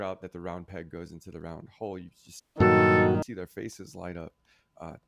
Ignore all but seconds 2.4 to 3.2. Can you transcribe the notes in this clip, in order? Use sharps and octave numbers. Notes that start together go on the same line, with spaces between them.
G2 A#2 D#3 F#3 F#4 A4